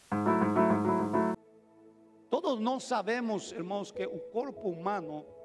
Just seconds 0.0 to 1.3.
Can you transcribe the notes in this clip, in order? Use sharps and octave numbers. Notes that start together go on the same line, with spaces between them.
G#2
F#3 A3 E4
G#2
F#3 A3 E4
G#2
F#3 A3 E4
G#2
F#3 A3 E4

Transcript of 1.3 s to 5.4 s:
Todos nós sabemos, irmãos, que o corpo humano